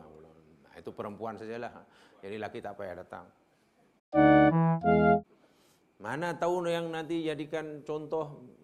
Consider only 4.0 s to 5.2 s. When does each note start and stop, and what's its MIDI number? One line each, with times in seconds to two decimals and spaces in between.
4.14 4.47 38
4.14 4.47 63
4.14 4.47 74
4.14 4.47 78
4.51 4.74 52
4.83 5.13 40
4.83 5.13 56
4.83 5.13 77